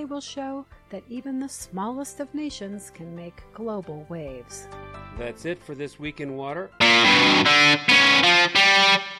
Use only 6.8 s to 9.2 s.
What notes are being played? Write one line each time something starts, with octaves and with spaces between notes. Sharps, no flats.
A#2
G2 B2
D3
B3 C#4
F3
G3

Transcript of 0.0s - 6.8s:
will show that even the smallest of nations can make global waves. That's it for this week in water.